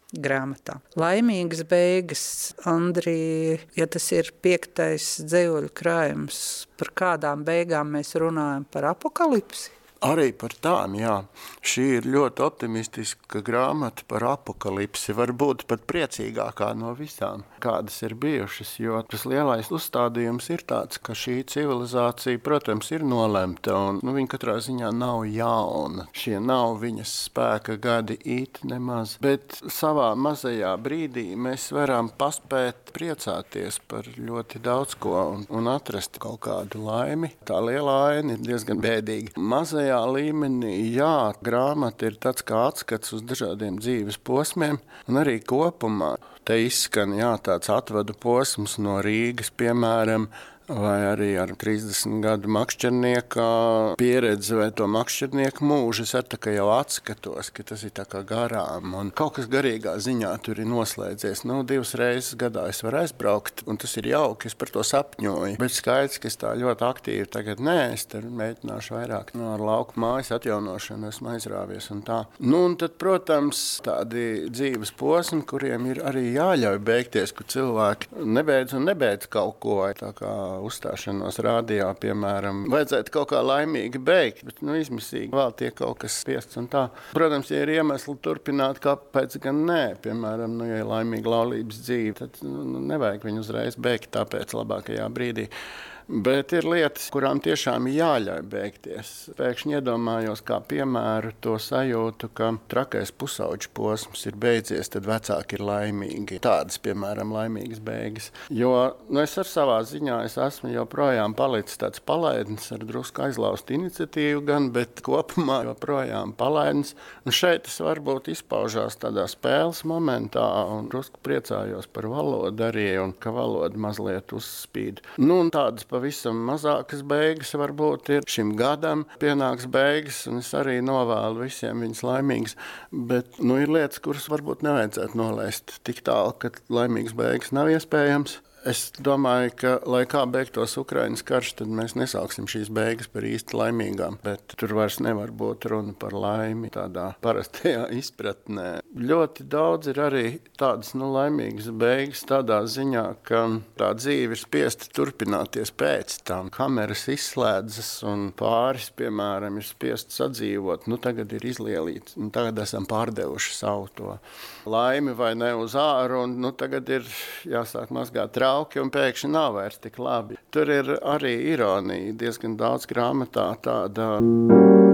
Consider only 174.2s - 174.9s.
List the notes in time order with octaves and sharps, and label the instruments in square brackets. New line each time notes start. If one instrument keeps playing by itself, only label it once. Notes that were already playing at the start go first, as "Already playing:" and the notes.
Already playing: [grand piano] A#2
G3 A#3 C#4 F#4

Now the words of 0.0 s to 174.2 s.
grāmatā. Laimīgas beigas, Andrija, ja tas ir piektais dzējoļu krājums, par kādām beigām mēs runājam par apokalipsi? Arī par tām, jā. Šī ir ļoti optimistiska grāmata par apakalipsi. Varbūt pat priecīgākā no visām, kādas ir bijušas. Jo tas lielais uzstādījums ir tāds, ka šī civilizācija, protams, ir nolemta. Un, nu, viņa katrā ziņā nav jauna. Šie nav viņas spēka gadi it nemaz. Bet savā mazajā brīdī mēs varam paspēt priecāties par ļoti daudz ko un, un atrast kaut kādu laimi. Tā lielā aina ir diezgan bēdīga. Mazajā līmenī, jā, grāmata ir tāds kā atskats uz dažādiem dzīves posmiem, un arī kopumā te izskan jā, tāds atvadu posms no Rīgas, piemēram, vai arī ar 30 gadu makšķernieka pieredzi vai to makšķernieku mūžu. Es arī jau atskatos, ka tas ir garām. Un kaut kas garīgā ziņā tur ir noslēdzies. Nu, divas reizes gadā es varu aizbraukt, un tas ir jauki. Es par to sapņoju. Bet skaidrs, ka es tā ļoti aktīvi tagad nē, es mēģināšu vairāk no nu, lauka mājas atjaunošanu, esmu aizrāvies. Un tā. nu, un tad, protams, tādi dzīves posmi, kuriem ir arī jāļauj beigties, kur cilvēki nebeidz un nebeidz kaut ko. Tā kā uzstāšanos rādījā, piemēram, vajadzētu kaut kā laimīgi beigt, bet nu, izmisīgi vēl tiek kaut kas spiests. Protams, ja ir iemesli turpināt, kāpēc gan nē, piemēram, nu, ja ir laimīga laulības dzīve, tad nu, nevajag viņu uzreiz beigt tāpēc labākajā brīdī. Bet ir lietas, kurām tiešām jāļauj beigties. Pēkšņi iedomājos, kā piemēru to sajūtu, ka trakais pusauģis posms ir beidzies, tad vecāki ir laimīgi. Tādas, piemēram, laimīgas beigas. Jo nu, es ar savā ziņā es esmu joprojām palicis tāds palaidnis ar drusku aizlaustu iniciatīvu, gan, bet kopumā joprojām palaidnis. Un šeit tas varbūt izpaužās tādā spēles momentā, un drusku priecājos par valodu arī, un ka valoda mazliet uzspīd. Nu, tādas pavisam mazākas beigas varbūt ir šim gadam. Pienāks beigas, un es arī novēlu visiem viņas laimīgas. Bet nu, ir lietas, kuras varbūt nevajadzētu nolaist tik tālu, ka laimīgas beigas nav iespējams. Es domāju, ka, lai kā beigtos Ukraiņas karš, tad mēs nesauksim šīs beigas par īsti laimīgām. Bet tur vairs nevar būt runa par laimi tādā parastajā izpratnē. Ļoti daudz ir arī tādas nu, laimīgas beigas, tādā ziņā, ka tā dzīve ir spiesta turpināties pēc tam. Kameras izslēdzas un pāris, piemēram, ir spiest sadzīvot. Nu, tagad ir izlielīts, un tagad esam pārdevuši savu to laimi vai ne uz āru, un nu, tagad ir jāsāk mazgāt trauku jauki un pēkšņi nav vairs tik labi. Tur ir arī ironija, diezgan daudz grāmatā tāda